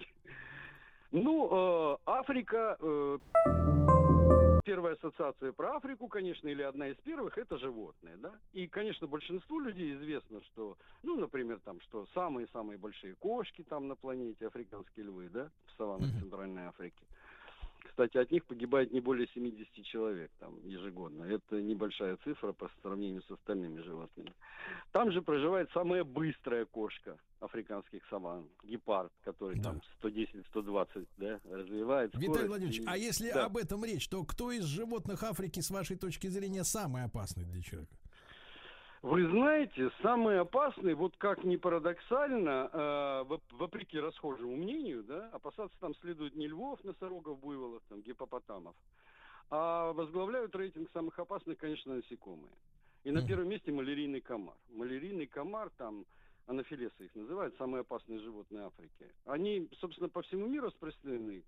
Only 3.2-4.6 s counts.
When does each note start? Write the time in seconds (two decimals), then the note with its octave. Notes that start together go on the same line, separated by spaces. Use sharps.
3.35 E5
3.45 E1 D5
3.67 D3
3.88 E2 C5
4.09 E1
4.30 E1 D5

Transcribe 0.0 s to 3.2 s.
Да. Ну, э, Африка, э,